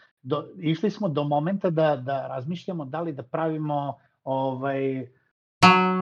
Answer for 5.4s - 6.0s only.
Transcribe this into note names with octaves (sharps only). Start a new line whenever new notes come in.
F#3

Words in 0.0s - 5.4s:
do, išli smo do momenta da, da razmišljamo da li da pravimo ovaj,